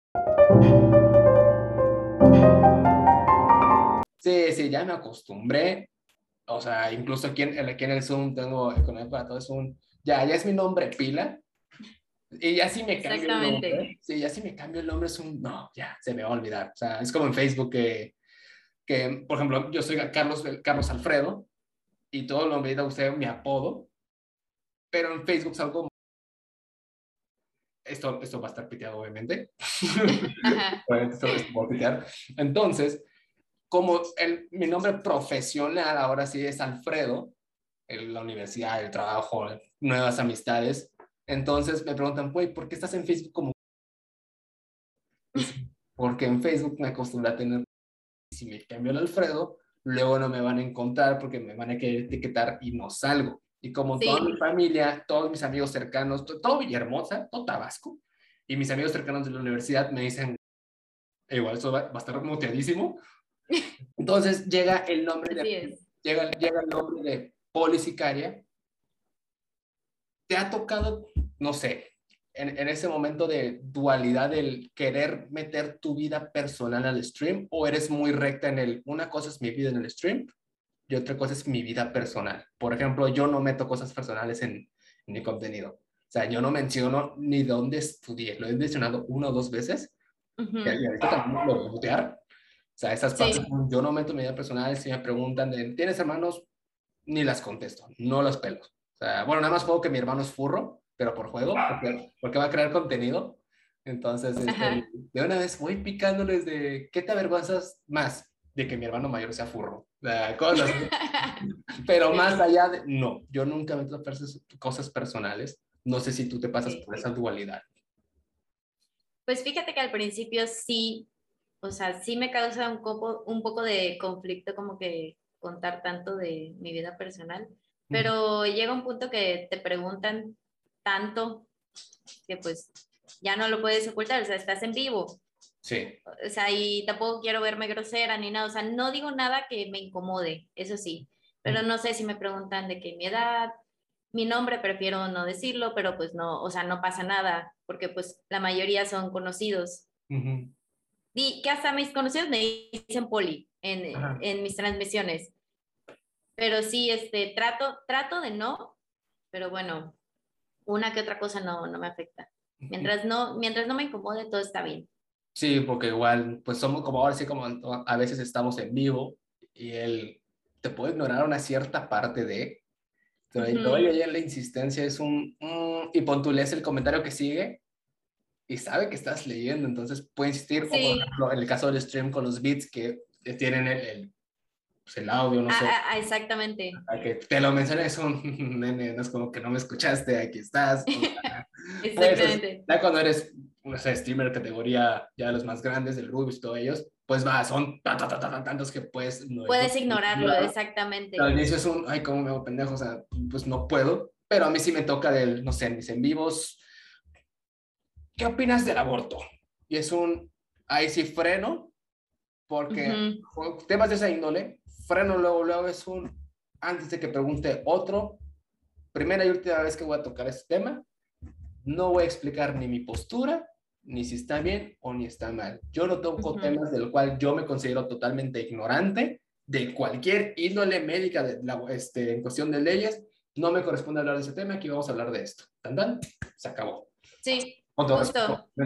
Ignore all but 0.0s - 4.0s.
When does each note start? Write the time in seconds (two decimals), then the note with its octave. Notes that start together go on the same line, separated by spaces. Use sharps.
0.15 F5
0.27 D#5
0.38 D5
0.50 C2 A#2 G3 C5
0.71 D5
0.92 D5
1.14 D5
1.26 C5
1.36 D5
1.78 C5
2.20 F2 C3 G3 D5
2.42 C5 D#5
2.63 D#5 G5
2.85 F5 A5
3.07 G5 A#5
3.28 A5 C6
3.49 A#5 D6
3.62 D6
3.70 A5 C6